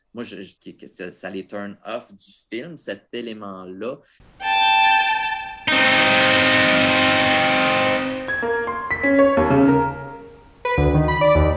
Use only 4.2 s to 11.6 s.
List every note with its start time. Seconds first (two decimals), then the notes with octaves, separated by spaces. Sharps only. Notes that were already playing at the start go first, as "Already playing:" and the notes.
4.42 G5 A5
5.68 C4 D#4
8.28 G#6
8.42 A#3
8.67 C6
8.91 B6
9.03 C#4
9.19 C#5
9.37 D#2
9.50 C#3
9.68 A#4
10.65 B4
10.77 D2
10.94 D#3
11.08 B5
11.21 D5
11.35 D#2